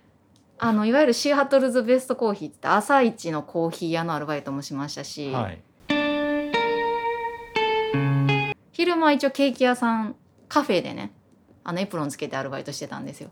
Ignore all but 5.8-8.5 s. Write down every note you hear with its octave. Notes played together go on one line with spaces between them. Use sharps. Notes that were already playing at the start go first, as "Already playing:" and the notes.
D4
A#4
A4
C#3
G#4